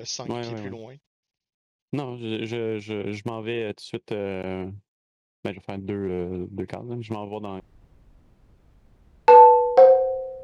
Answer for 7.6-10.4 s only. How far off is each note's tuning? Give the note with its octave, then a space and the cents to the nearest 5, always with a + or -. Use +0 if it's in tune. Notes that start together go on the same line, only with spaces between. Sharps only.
B4 -20 A5 +0
C5 +0 F#5 +0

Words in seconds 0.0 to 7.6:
5 Ouais, pieds ouais, plus loin. Non, je, je, je, je m'en vais euh, tout de suite. euh, Ben, je vais faire deux, euh, deux cases. hein. Je m'en vais dans,